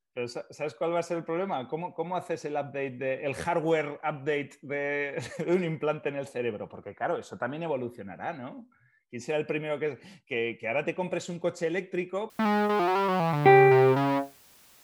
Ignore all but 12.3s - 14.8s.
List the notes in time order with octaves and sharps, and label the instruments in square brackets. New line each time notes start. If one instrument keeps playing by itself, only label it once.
[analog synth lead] A3
G#3
G#3
F3
F#3
G3
F#3
E3
D3
[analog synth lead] C#3 [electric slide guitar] G4
[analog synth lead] C3
C#3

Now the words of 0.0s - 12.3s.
Pero ¿sabes cuál va a ser el problema? ¿Cómo, cómo haces el update, de, el hardware update de un implante en el cerebro? Porque claro, eso también evolucionará, ¿no? ¿Quién será el primero que, que, ahora te compres un coche eléctrico?